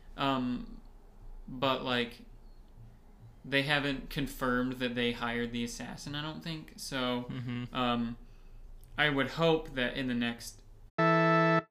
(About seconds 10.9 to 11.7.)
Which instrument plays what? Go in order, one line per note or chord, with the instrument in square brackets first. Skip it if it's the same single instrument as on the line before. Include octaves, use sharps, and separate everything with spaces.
[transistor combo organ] E3 A4 E5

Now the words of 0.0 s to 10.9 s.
um, but like they haven't confirmed that they hired the assassin. I don't think so. Mhm. Um, I would hope that in the next